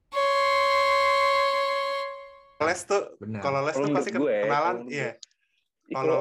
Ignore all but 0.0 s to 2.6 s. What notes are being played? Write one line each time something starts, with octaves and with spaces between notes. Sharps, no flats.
C#5 C6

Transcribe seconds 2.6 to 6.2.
les tuh, kalau les tuh pasti gue, kenalan, iya. Kalau